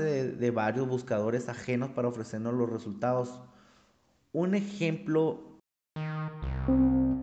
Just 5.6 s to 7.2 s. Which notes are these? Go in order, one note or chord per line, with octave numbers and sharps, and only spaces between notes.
D#3
C2
C4